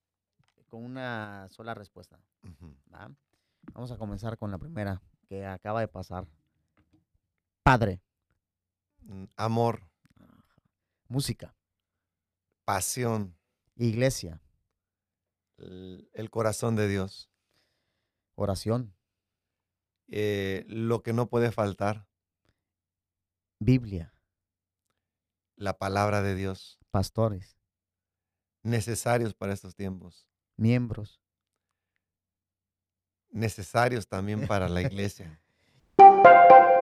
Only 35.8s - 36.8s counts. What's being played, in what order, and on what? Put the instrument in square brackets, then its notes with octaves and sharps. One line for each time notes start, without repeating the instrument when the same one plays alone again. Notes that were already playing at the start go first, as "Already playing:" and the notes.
[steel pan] G4 [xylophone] G5
[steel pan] C5 F5
[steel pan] C5 [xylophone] G5